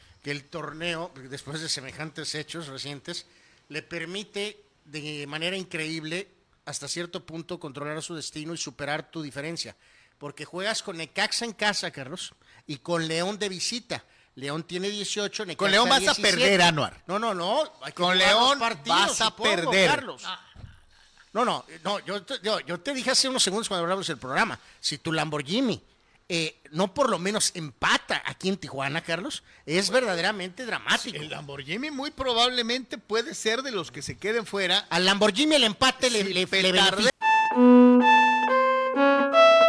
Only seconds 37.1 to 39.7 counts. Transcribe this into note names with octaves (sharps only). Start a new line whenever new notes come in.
A5
B3
A5
C5
C#4
E5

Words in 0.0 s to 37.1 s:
que el torneo, después de semejantes hechos recientes, le permite de manera increíble hasta cierto punto controlar su destino y superar tu diferencia. Porque juegas con Necaxa en casa, Carlos, y con León de visita. León tiene 18, Necaxa Con León vas a perder, Anuar. No, no, no. con León vas a perder. Carlos. No, no, no yo, yo, yo, te dije hace unos segundos cuando hablamos del programa, si tu Lamborghini eh, no por lo menos empata aquí en Tijuana, Carlos, es verdaderamente dramático. El Lamborghini muy probablemente puede ser de los que se queden fuera. Al Lamborghini el empate le, le,